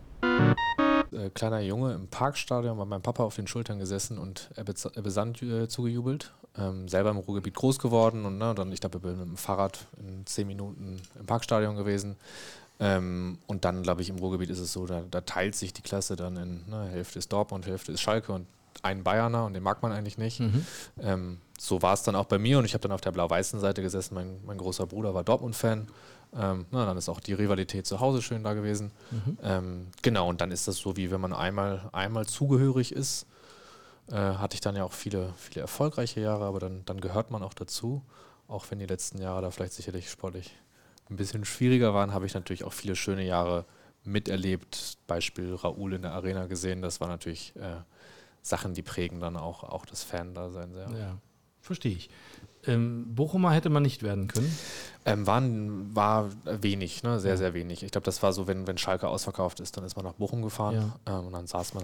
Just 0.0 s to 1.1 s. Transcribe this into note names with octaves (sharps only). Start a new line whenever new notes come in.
B3 F4
A#2 D3 F#3
A#5
C#4 D#4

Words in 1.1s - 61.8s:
äh, kleiner Junge im Parkstadion war mein Papa auf den Schultern gesessen und er besandt äh, zugejubelt. Ähm, selber im Ruhrgebiet groß geworden und ne, dann, ich glaube, ich bin mit dem Fahrrad in zehn Minuten im Parkstadion gewesen. Ähm, und dann, glaube ich, im Ruhrgebiet ist es so, da, da teilt sich die Klasse dann in ne, Hälfte ist Dortmund, Hälfte ist Schalke und ein Bayerner und den mag man eigentlich nicht. Mhm. Ähm, so war es dann auch bei mir und ich habe dann auf der blau-weißen Seite gesessen. Mein, mein großer Bruder war Dortmund-Fan. Ähm, na, dann ist auch die Rivalität zu Hause schön da gewesen. Mhm. Ähm, genau, und dann ist das so, wie wenn man einmal, einmal zugehörig ist. Äh, hatte ich dann ja auch viele, viele erfolgreiche Jahre, aber dann, dann gehört man auch dazu. Auch wenn die letzten Jahre da vielleicht sicherlich sportlich ein bisschen schwieriger waren, habe ich natürlich auch viele schöne Jahre miterlebt. Beispiel Raoul in der Arena gesehen. Das war natürlich äh, Sachen, die prägen dann auch, auch das Fan-Dasein sehr. Ja, verstehe ich. Ähm, Bochumer hätte man nicht werden können? Ähm, waren, war wenig, ne? sehr, sehr wenig. Ich glaube, das war so, wenn, wenn Schalke ausverkauft ist, dann ist man nach Bochum gefahren ja. ähm, und dann saß man